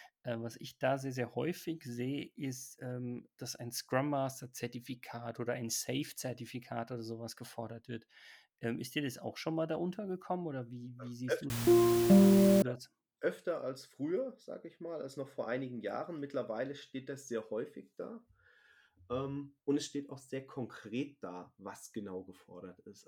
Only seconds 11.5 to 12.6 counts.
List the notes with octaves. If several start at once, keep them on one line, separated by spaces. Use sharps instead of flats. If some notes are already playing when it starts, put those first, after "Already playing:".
Already playing: A#2
F4
G3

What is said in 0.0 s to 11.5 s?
Äh, was ich da sehr, sehr häufig sehe, ist, ähm, dass ein Scrum Master-Zertifikat oder ein Safe-Zertifikat oder sowas gefordert wird. Ähm, ist dir das auch schon mal da untergekommen oder wie, wie siehst öfter, du